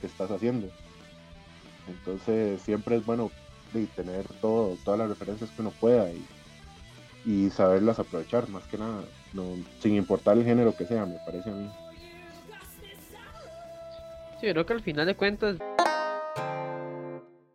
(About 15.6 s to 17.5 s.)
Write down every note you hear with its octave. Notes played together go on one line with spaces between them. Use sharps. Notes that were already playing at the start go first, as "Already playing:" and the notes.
Already playing: G#3 C4
F4
D#4
D3 F3 C4